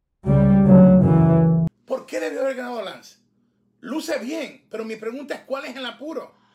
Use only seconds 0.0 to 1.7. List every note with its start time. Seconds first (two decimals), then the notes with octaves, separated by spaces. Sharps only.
0.25 C#2 C#3 G3
0.64 D2 C#3 F#3
1.03 F#2 C#3 E3